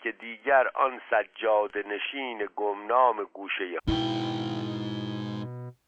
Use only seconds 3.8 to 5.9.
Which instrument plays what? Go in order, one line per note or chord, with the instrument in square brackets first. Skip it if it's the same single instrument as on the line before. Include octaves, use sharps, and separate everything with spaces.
[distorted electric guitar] G#2 G5 [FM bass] B2 [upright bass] E4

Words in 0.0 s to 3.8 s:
که دیگر آن سجاد نشین گمنام گوشه